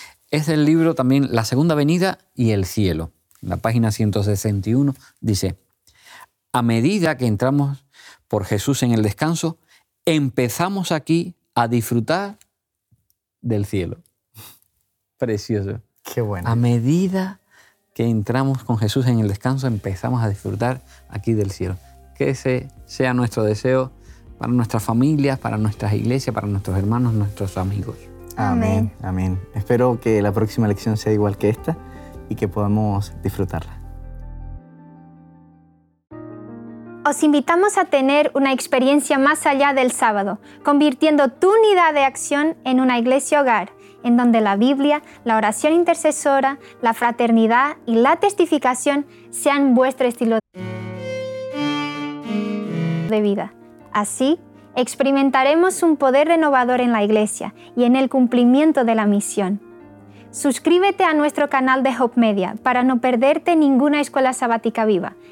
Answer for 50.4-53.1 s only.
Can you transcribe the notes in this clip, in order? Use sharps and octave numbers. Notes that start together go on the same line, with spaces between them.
A2 F#3
C5
D3 D4
G#3 A#3
C#3 E3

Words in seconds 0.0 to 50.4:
Es del libro también La Segunda Venida y el Cielo. la página 161 dice, a medida que entramos por Jesús en el descanso, empezamos aquí a disfrutar del cielo. Precioso. Qué bueno. A medida que entramos con Jesús en el descanso, empezamos a disfrutar aquí del cielo. Que ese sea nuestro deseo para nuestras familias, para nuestras iglesias, para nuestros hermanos, nuestros amigos. Amén. Amén. Espero que la próxima lección sea igual que esta y que podamos disfrutarla. Os invitamos a tener una experiencia más allá del sábado, convirtiendo tu unidad de acción en una iglesia hogar, en donde la Biblia, la oración intercesora, la fraternidad y la testificación sean vuestro estilo